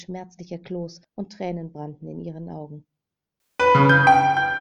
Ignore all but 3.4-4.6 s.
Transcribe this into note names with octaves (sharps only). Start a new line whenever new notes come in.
B4
C#3
G6
G5
G6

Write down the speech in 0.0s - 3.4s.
schmerzlicher Kloß, und Tränen brannten in ihren Augen.